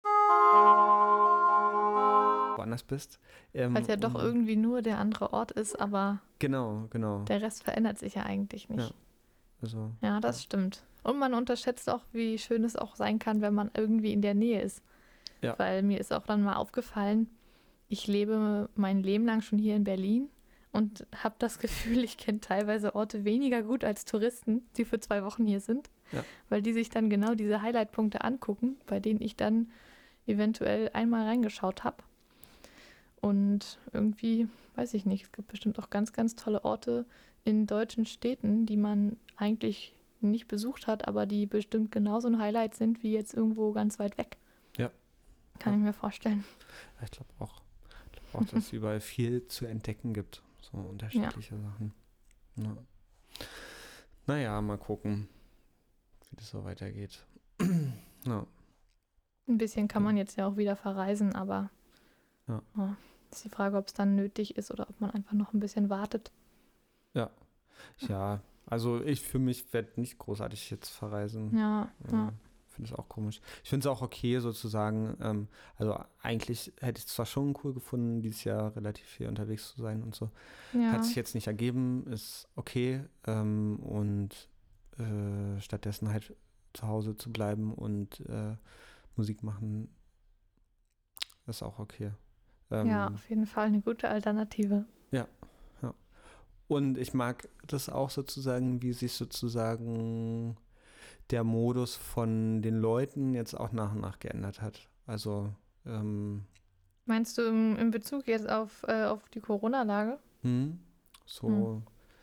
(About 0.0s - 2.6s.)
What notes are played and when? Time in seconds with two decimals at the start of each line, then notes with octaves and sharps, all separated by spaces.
0.05 G#4
0.29 F4
0.53 G#3
0.76 G#3
1.00 F4
1.24 F4
1.47 G#3
1.71 G#3
1.95 C4
2.19 D#4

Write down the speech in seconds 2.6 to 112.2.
woanders bist. Ähm, Weil es ja doch irgendwie nur der andere Ort ist, aber Genau, genau. der Rest verändert sich ja eigentlich nicht. Ja. Also, Ja, das stimmt. Und man unterschätzt auch, wie schön es auch sein kann, wenn man irgendwie in der Nähe ist. Weil mir ist auch dann mal aufgefallen, ich lebe mein Leben lang schon hier in Berlin und habe das Gefühl, ich kenne teilweise Orte weniger gut als Touristen, die für zwei Wochen hier sind, Ja. weil die sich dann genau diese Highlight-Punkte angucken, bei denen ich dann eventuell einmal reingeschaut habe. Und irgendwie, weiß ich nicht, es gibt bestimmt auch ganz, ganz tolle Orte in deutschen Städten, die man eigentlich nicht besucht hat, aber die bestimmt genauso ein Highlight sind wie jetzt irgendwo ganz weit weg. Ja. Kann ich mir vorstellen. ich glaube auch, ich glaub auch, dass es überall viel zu entdecken gibt. So unterschiedliche Sachen. Ja. Naja, mal gucken, wie das so weitergeht. ja. Ein bisschen kann man jetzt ja auch wieder verreisen, aber Ja. ja, ist die Frage, ob es dann nötig ist oder ob man einfach noch ein bisschen wartet. ja. Ja, also ich für mich werde nicht großartig jetzt verreisen. Ja, ja. Finde es auch komisch. Ich finde es auch okay, sozusagen. Ähm, also eigentlich hätte ich es zwar schon cool gefunden, dieses Jahr relativ viel unterwegs zu sein und so. ja. Hat sich jetzt nicht ergeben, ist okay. Ähm, und äh, stattdessen halt zu Hause zu bleiben und äh, Musik machen, ist auch okay. Ähm, ja, auf jeden Fall eine gute Alternative. Und ich mag das auch sozusagen, wie sich sozusagen der Modus von den Leuten jetzt auch nach und nach geändert hat. Also, ähm, Meinst du im, in Bezug jetzt auf, äh, auf die Corona-Lage? hm, so, Hm.